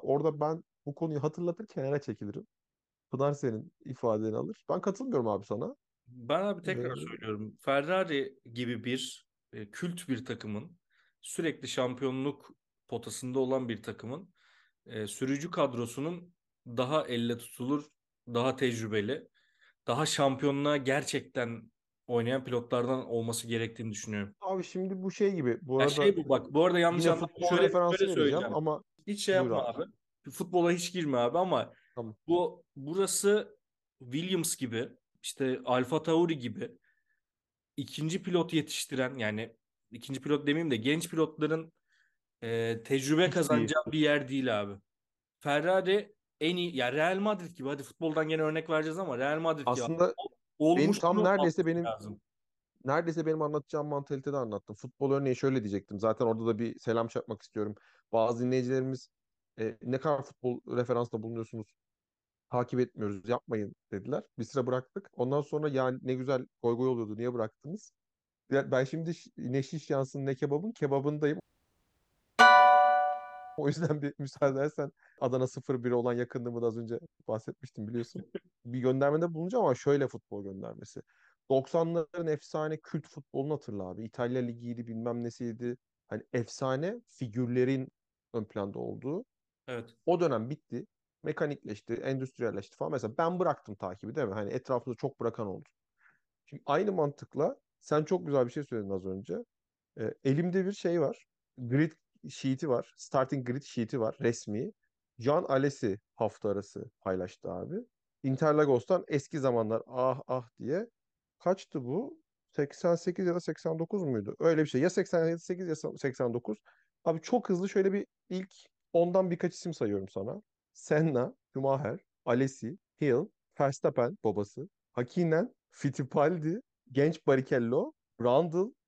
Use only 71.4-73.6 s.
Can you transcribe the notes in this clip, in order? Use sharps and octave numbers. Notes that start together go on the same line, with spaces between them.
D5 F#5 B5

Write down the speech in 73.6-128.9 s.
O yüzden bir müsaade edersen Adana 0-1 olan yakınlığımı da az önce bahsetmiştim biliyorsun. Bir göndermede bulunacağım ama şöyle futbol göndermesi. 90'ların efsane kült futbolunu hatırla abi. İtalya Ligi'ydi bilmem nesiydi. Hani efsane figürlerin ön planda olduğu. Evet. O dönem bitti. Mekanikleşti, endüstriyelleşti falan. Mesela ben bıraktım takibi değil mi? Hani etrafımda çok bırakan oldu. Şimdi aynı mantıkla sen çok güzel bir şey söyledin az önce. E, elimde bir şey var. Grid sheet'i var. Starting grid sheet'i var resmi. Can Alesi hafta arası paylaştı abi. Interlagos'tan eski zamanlar ah ah diye. Kaçtı bu? 88 ya da 89 muydu? Öyle bir şey. Ya 88 ya 89. Abi çok hızlı şöyle bir ilk ondan birkaç isim sayıyorum sana. Senna, Schumacher, Alesi, Hill, Verstappen babası, Hakkinen, Fittipaldi, genç Barrichello, Brundle,